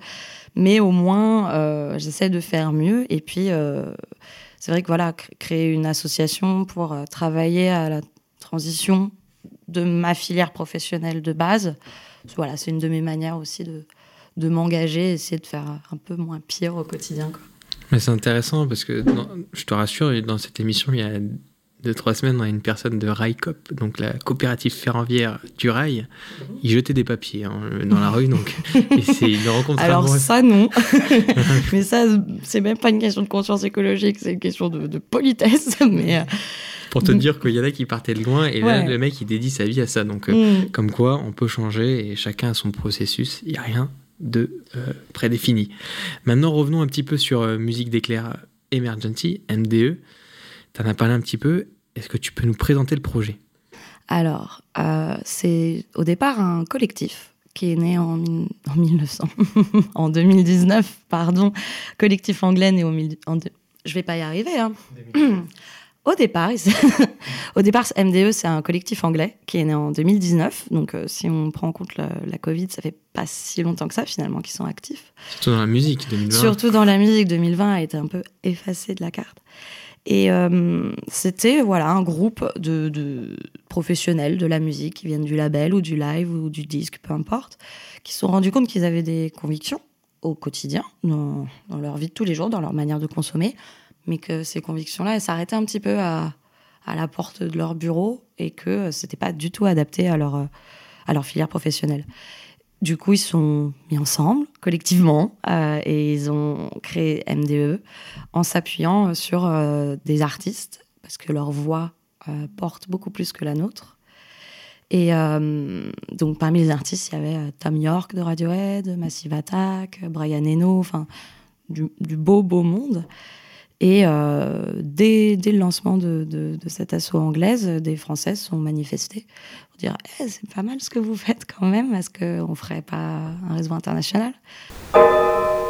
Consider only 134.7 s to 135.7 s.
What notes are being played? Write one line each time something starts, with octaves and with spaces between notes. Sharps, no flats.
F#4 A#4 D#5 G#5 D#6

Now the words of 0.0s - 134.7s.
Mais au moins, euh, j'essaie de faire mieux. Et puis, euh, c'est vrai que voilà, créer une association pour travailler à la transition de ma filière professionnelle de base, voilà, c'est une de mes manières aussi de, de m'engager, essayer de faire un peu moins pire au quotidien. Mais c'est intéressant parce que je te rassure, dans cette émission, il y a deux, trois semaines, on a une personne de RAICOP, donc la coopérative ferroviaire du rail. Il jetait des papiers hein, dans la rue, donc c'est une rencontre. Alors ça, non. mais ça, c'est même pas une question de conscience écologique, c'est une question de, politesse. Mais. Euh, pour te dire qu'il y en a qui partaient de loin et là, le mec, il dédie sa vie à ça. Donc, euh, mm. comme quoi, on peut changer et chacun a son processus. Il n'y a rien de euh, prédéfini. Maintenant, revenons un petit peu sur euh, Musique d'éclair Emergency, MDE. Tu en as parlé un petit peu. Est-ce que tu peux nous présenter le projet? Alors, c'est au départ un collectif qui est né en, en 1900, en 2019, pardon. Collectif anglais né au en je vais pas y arriver. Hein. Au départ, au départ, MDE, c'est un collectif anglais qui est né en 2019. Donc, euh, si on prend en compte la, Covid, ça fait pas si longtemps que ça, finalement, qu'ils sont actifs. Surtout dans la musique, 2020. Surtout dans la musique, 2020 a été un peu effacé de la carte. Et euh, c'était voilà un groupe de, professionnels de la musique qui viennent du label ou du live ou du disque, peu importe, qui se sont rendus compte qu'ils avaient des convictions au quotidien, dans, dans, leur vie de tous les jours, dans leur manière de consommer, mais que ces convictions-là, elles s'arrêtaient un petit peu à, la porte de leur bureau et que c'était pas du tout adapté à leur, à leur filière professionnelle. Du coup, ils sont mis ensemble, collectivement, euh, et ils ont créé MDE en s'appuyant sur euh, des artistes, parce que leur voix euh, porte beaucoup plus que la nôtre. Et donc, parmi les artistes, il y avait Tom York de Radiohead, Massive Attack, Brian Eno, enfin, du, du, beau, beau monde. Et euh, dès, dès, le lancement de, de, de cette asso anglaise, des Françaises sont manifestées pour dire eh, c'est pas mal ce que vous faites quand même, est-ce qu'on ferait pas un réseau international